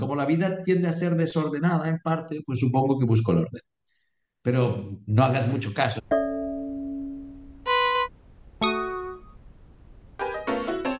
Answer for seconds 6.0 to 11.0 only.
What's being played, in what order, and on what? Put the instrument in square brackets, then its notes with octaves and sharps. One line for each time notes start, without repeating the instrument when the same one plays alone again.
[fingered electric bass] C#4 [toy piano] A4 D5 E5
[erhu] B4 [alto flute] C6
[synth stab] A3 C#6 D#6 [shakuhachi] F#4
[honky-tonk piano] G4 A#4 B4 G#5
D#5
A3 B3 C#4 F4 A4 A#4
E4 F#4
C4 C#5 A5